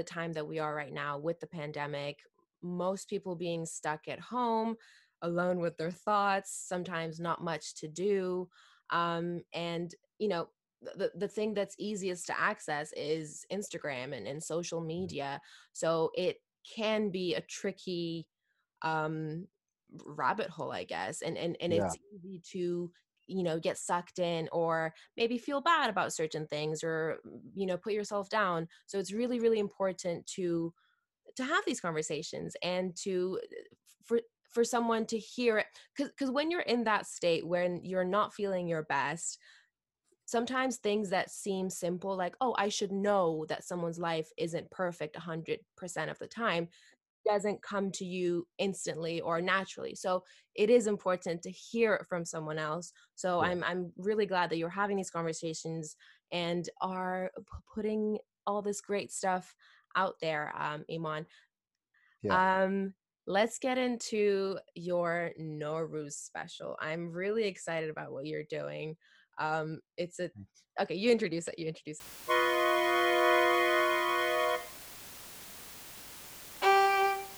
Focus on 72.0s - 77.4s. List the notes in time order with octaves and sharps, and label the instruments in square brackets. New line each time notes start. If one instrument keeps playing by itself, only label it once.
[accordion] F4 B4 D#5 C6 C#6
[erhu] G4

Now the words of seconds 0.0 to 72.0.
time that we are right now with the pandemic most people being stuck at home alone with their thoughts sometimes not much to do um, and you know the, the thing that's easiest to access is instagram and, and social mm-hmm. media so it can be a tricky um rabbit hole i guess and and, and yeah. it's easy to you know get sucked in or maybe feel bad about certain things or you know put yourself down so it's really really important to to have these conversations and to for for someone to hear it because because when you're in that state when you're not feeling your best sometimes things that seem simple like oh i should know that someone's life isn't perfect 100% of the time doesn't come to you instantly or naturally. So it is important to hear it from someone else. So yeah. I'm I'm really glad that you're having these conversations and are p- putting all this great stuff out there, um, Iman. Yeah. Um, let's get into your Nowruz special. I'm really excited about what you're doing. Um, it's a okay. You introduce it. You introduce